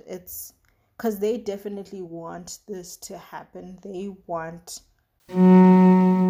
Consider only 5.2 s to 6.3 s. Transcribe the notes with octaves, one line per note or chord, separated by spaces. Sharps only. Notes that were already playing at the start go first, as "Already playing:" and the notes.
F#3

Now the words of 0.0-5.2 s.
It's because they definitely want this to happen. They want